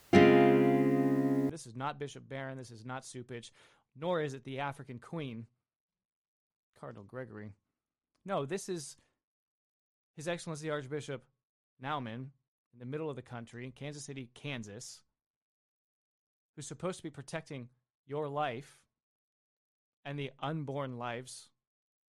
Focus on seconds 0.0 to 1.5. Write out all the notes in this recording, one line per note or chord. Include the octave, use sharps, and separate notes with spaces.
C#3 G#3 C4 F4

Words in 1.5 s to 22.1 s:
This is not Bishop Barron. This is not Cupich, nor is it the African Queen, Cardinal Gregory. No, this is His Excellency Archbishop Naumann in the middle of the country, Kansas City, Kansas, who's supposed to be protecting your life and the unborn lives